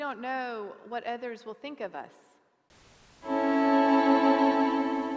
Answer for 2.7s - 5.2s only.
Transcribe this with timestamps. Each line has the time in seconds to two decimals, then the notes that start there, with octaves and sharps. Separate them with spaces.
3.26 C4 C#4 E4 A4 C#5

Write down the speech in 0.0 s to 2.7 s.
don't know what others will think of us,